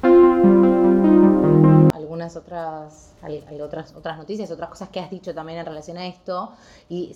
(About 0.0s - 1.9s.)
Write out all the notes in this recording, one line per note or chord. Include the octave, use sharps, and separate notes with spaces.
C4 F4
C4
G3
C4
G3
D#4
G3
D#3
C4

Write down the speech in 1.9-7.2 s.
algunas otras, otras, noticias, otras cosas que has dicho también en relación a esto, y